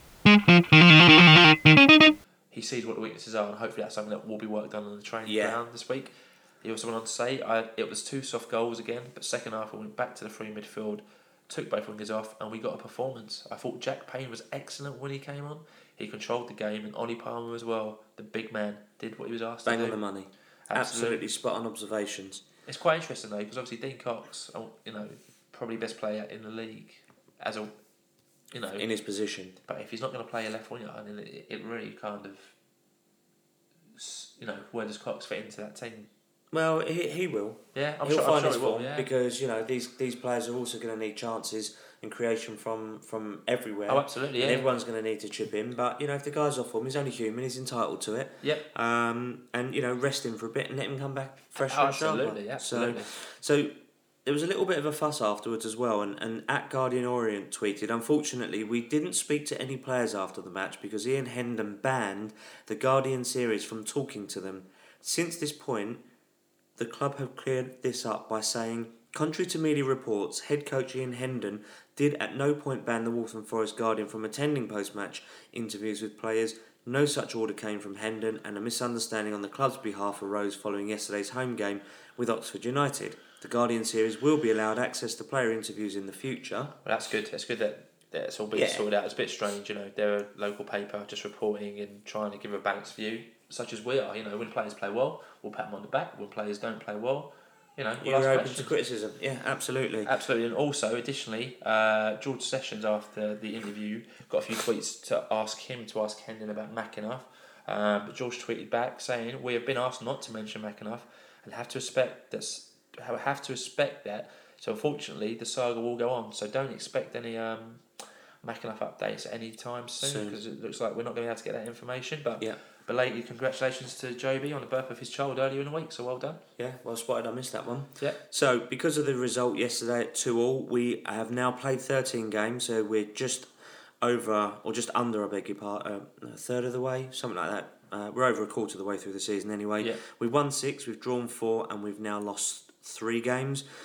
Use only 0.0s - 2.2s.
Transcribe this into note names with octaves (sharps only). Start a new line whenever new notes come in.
G#3
F3
D#3
F3
D#3
F3
D#3
F3
D#3
F3
D#3
D#3
C#4
D#4
D#4